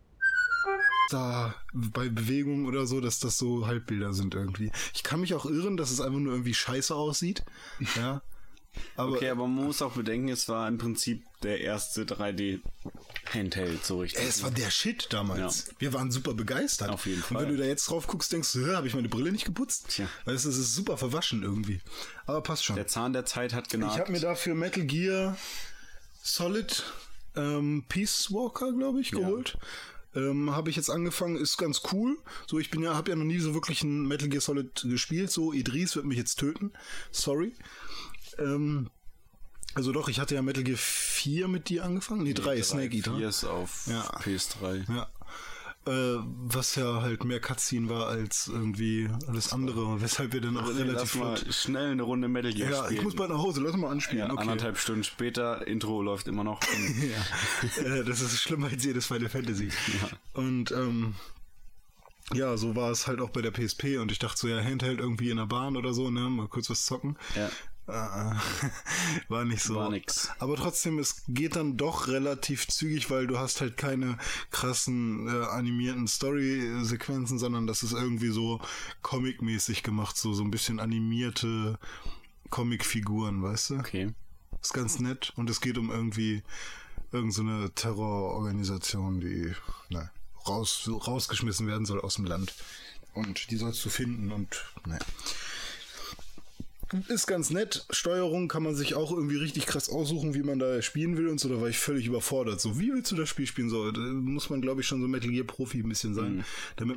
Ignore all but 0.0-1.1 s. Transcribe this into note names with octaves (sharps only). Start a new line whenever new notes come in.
G6
F#6
F6
G4
G#6
C6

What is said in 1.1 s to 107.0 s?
da bei Bewegungen oder so, dass das so Halbbilder sind irgendwie. Ich kann mich auch irren, dass es einfach nur irgendwie scheiße aussieht. Ja. Aber Okay, aber man muss auch bedenken, es war im Prinzip der erste 3D-Handheld so richtig. es war der Shit damals. Wir waren super begeistert. Auf jeden Und Fall. wenn du da jetzt drauf guckst, denkst du, habe ich meine Brille nicht geputzt? Tja. Weißt du, es ist super verwaschen irgendwie. Aber passt schon. der Zahn der Zeit hat genagt. Ich habe mir dafür Metal Gear Solid ähm, Peace Walker, glaube ich, geholt. Ähm, habe ich jetzt angefangen, ist ganz cool. So, ich bin ja, habe ja noch nie so wirklich ein Metal Gear Solid gespielt. So, Idris wird mich jetzt töten. Sorry. Ähm, also doch, ich hatte ja Metal Gear 4 mit dir angefangen. Nee, 3, Snake Eater. Hier ist auf Ja. PS3. Ja. Äh, was ja halt mehr Cutscene war als irgendwie alles andere, weshalb wir dann auch Lass relativ mal flott. schnell eine Runde Metal Gear Ja, spielen. ich muss bald nach Hause, lass mal anspielen. ja, okay. anderthalb Stunden später, Intro läuft immer noch. Ja, äh, das ist schlimmer als jedes Final Fantasy. Und ähm, ja, so war es halt auch bei der PSP und ich dachte so, ja, Handheld irgendwie in der Bahn oder so, ne, mal kurz was zocken. ja. Äh, war nicht so. War nix. Aber trotzdem, es geht dann doch relativ zügig, weil du hast halt keine krassen äh, animierten Story-Sequenzen, sondern das ist irgendwie so Comic-mäßig gemacht, so, so ein bisschen animierte Comic-Figuren, weißt du? Okay. Ist ganz nett und es geht um irgendwie irgend so eine Terrororganisation, die ne, raus, rausgeschmissen werden soll aus dem Land. Und die sollst du finden und ne. Ist ganz nett. Steuerung kann man sich auch irgendwie richtig krass aussuchen, wie man da spielen will und so. Da war ich völlig überfordert. So, wie willst du das Spiel spielen? So, da muss man, glaube ich, schon so Metal Gear Profi ein bisschen sein, damit